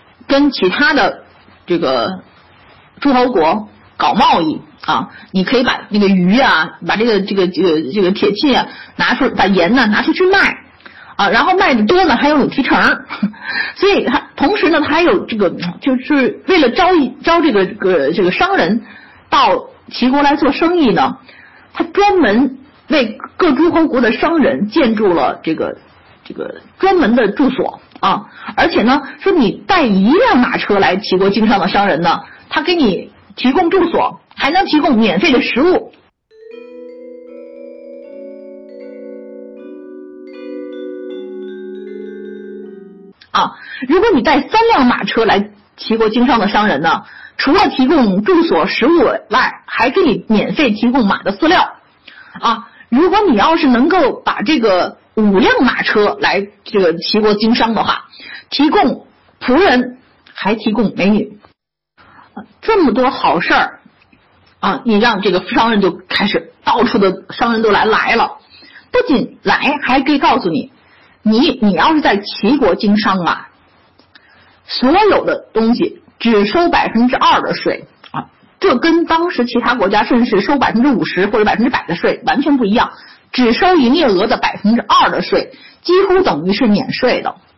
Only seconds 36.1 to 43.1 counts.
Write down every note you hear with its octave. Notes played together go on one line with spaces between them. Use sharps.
A4
A#4
B3 E4 B4
C5
B3 E4 C#5
D5
C#5
D5
C#5
D5
C#5
D5
A3 C#4 F#4 C#5
D5
C#5
D5
C#5
B4
A3 C#4 F#4 C5
B3 D4 F#4
C5
B3 D4 F#4 B4
F#4
G#3 C#4 F#4
F#4
G4
G#4
G#3 C#4 F#4 A4
F#4
G4
G4
G4
F#4
F#3 A#3 D#4 G4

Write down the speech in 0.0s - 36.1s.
跟其他的这个。诸侯国搞贸易啊，你可以把那个鱼啊，把这个这个这个这个铁器啊拿出，把盐呢拿出去卖啊，然后卖的多呢还有提成，所以他同时呢他还有这个就是为了招一招这个个这个商人到齐国来做生意呢，他专门为各诸侯国的商人建筑了这个这个专门的住所啊，而且呢说你带一辆马车来齐国经商的商人呢。他给你提供住所，还能提供免费的食物